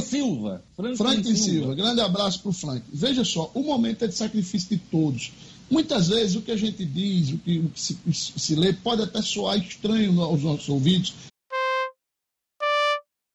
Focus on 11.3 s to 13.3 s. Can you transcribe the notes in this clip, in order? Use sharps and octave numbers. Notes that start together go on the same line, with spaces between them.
C5
D5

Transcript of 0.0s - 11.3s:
Silva. Franklin, Franklin Silva. Silva. Grande abraço para o Franklin. Veja só, o momento é de sacrifício de todos. Muitas vezes o que a gente diz, o que, o que se, se, lê, pode até soar estranho aos nossos ouvidos,